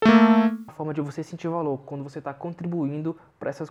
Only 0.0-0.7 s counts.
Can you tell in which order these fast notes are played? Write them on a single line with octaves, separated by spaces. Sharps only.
A4 A3 A#3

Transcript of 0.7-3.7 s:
forma de você sentir valor quando você está contribuindo para essas